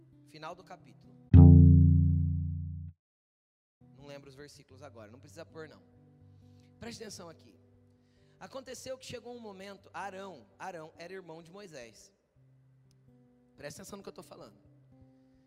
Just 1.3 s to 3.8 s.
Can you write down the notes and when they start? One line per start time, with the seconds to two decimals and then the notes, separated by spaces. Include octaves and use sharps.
1.34 F2 D3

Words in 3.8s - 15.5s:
Não lembro os versículos agora, não precisa pôr não. Preste atenção aqui. Aconteceu que chegou um momento, Arão, Arão era irmão de Moisés. Presta atenção no que eu estou falando.